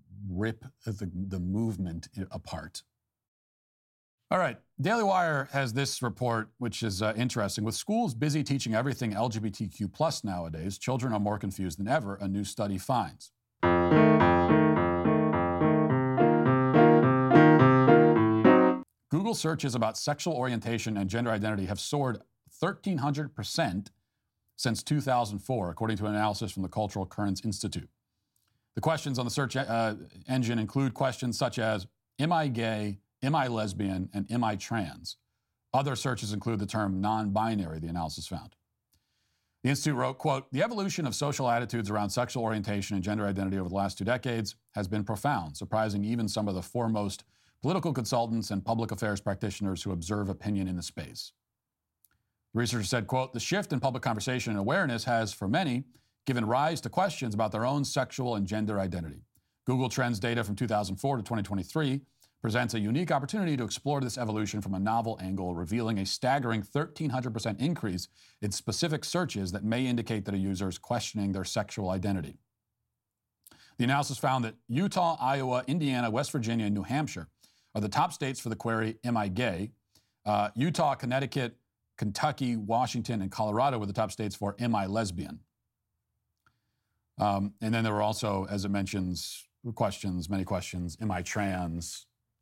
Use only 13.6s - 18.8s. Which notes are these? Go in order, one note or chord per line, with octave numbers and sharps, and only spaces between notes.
F2
D#3 A3
F2
D#3 A3
F2
D#3 A3
F2
D#3 A3
C3
D#3 A#3 F4
C3
D#3 A#3 F4
C3
D#3 A#3 F4
C3
D#3 A#3 F4
A2
F#3 C4 D#4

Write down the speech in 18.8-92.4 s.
Google searches about sexual orientation and gender identity have soared 1,300% since 2004, according to an analysis from the Cultural Currents Institute. The questions on the search uh, engine include questions such as Am I gay? Am I lesbian? And am I trans? Other searches include the term non binary, the analysis found. The Institute wrote, quote, The evolution of social attitudes around sexual orientation and gender identity over the last two decades has been profound, surprising even some of the foremost political consultants and public affairs practitioners who observe opinion in the space. The researcher said, quote, The shift in public conversation and awareness has, for many, given rise to questions about their own sexual and gender identity. Google Trends data from 2004 to 2023 presents a unique opportunity to explore this evolution from a novel angle, revealing a staggering 1,300% increase in specific searches that may indicate that a user is questioning their sexual identity. The analysis found that Utah, Iowa, Indiana, West Virginia, and New Hampshire are the top states for the query, Am I gay? Uh, Utah, Connecticut, Kentucky, Washington, and Colorado were the top states for Am I lesbian? Um, and then there were also, as it mentions, questions, many questions Am I trans?